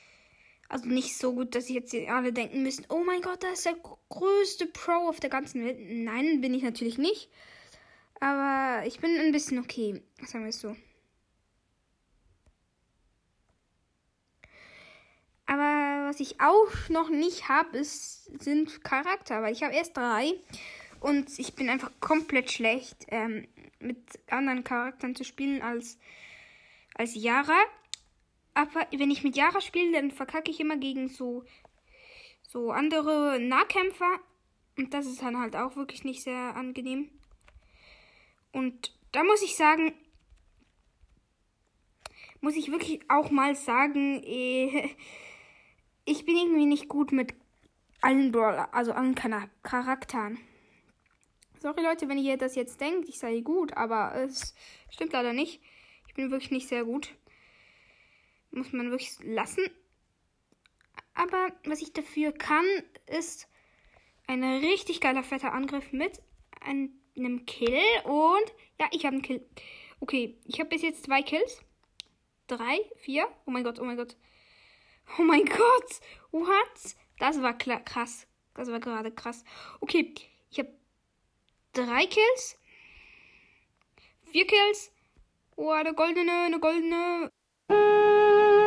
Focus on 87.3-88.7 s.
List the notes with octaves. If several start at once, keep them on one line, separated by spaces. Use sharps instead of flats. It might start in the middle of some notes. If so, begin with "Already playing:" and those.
G#4